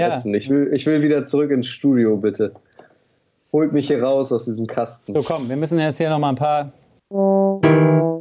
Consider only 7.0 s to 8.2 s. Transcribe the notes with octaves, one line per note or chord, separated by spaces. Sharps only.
G3
D#3 E3 E4 G4